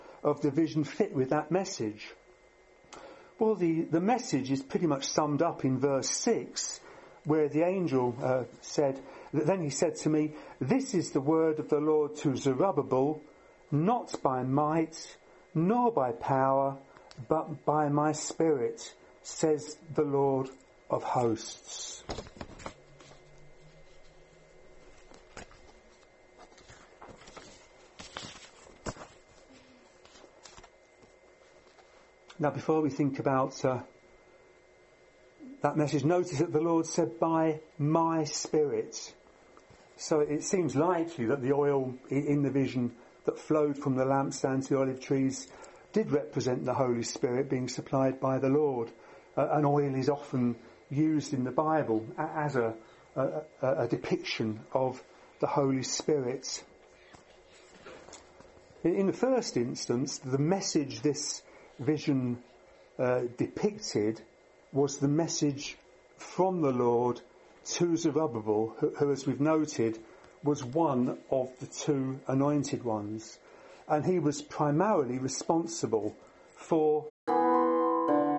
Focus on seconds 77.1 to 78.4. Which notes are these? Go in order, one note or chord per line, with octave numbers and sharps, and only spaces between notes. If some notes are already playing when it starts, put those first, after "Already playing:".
E3 B3
C6
D3